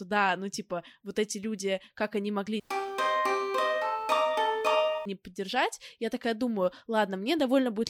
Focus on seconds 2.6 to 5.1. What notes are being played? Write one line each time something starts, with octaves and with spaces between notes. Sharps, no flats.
G4
C5 D#5
G4
C5 D#5
A4
D#5 A#5 D6
A4
D#5 A#5 D6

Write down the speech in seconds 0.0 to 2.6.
да, ну типа вот эти люди, как они могли